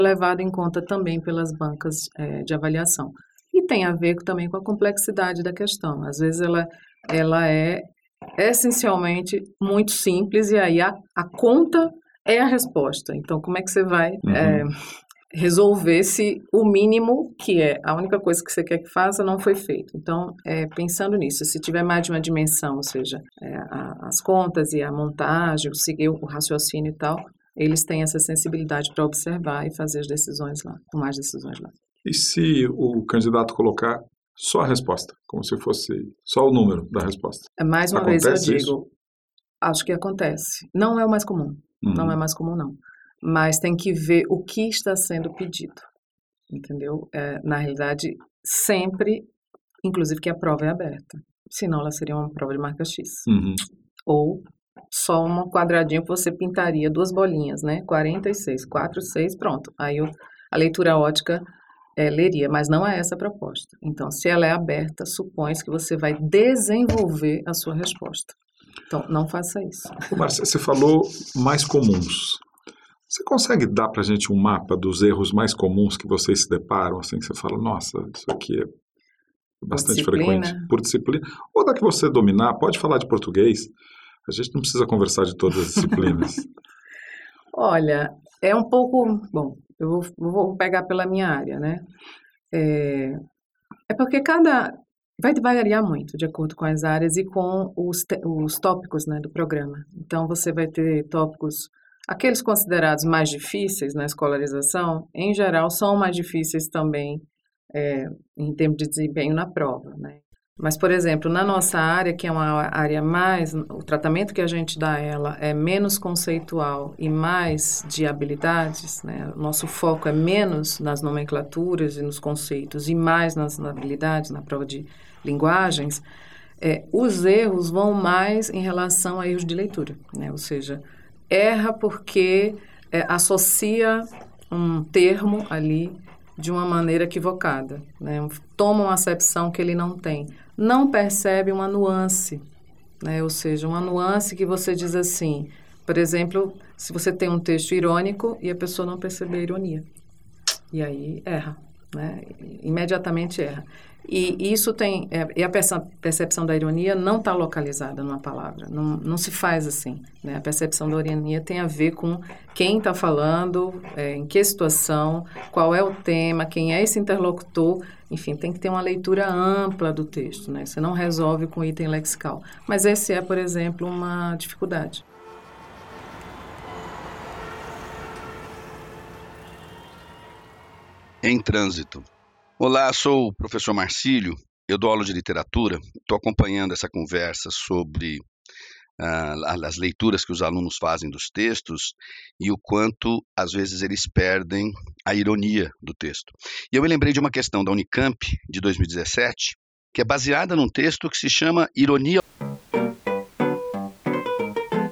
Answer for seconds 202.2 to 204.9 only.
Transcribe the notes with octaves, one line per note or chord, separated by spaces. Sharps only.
C#2
B2 G3 A#3 A#4
G2 B4
D3 F#3 B3 B4
G2
D3 F#3 B3
C5
B4
G#2 A#4
A#4
F3 G#3 B3 A4